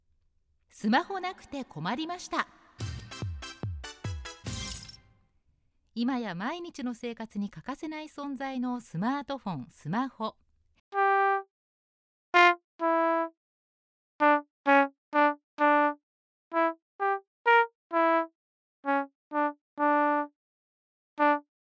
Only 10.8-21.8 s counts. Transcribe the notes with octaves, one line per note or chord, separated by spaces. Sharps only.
G4
F4
E4
D4
C#4
D4
D4
E4
G4
A#4
E4
C#4
D4
D4
D4